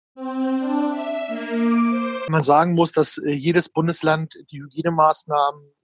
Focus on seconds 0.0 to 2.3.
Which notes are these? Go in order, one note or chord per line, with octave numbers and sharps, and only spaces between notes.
C4
D4
E5
A#3
D6
C5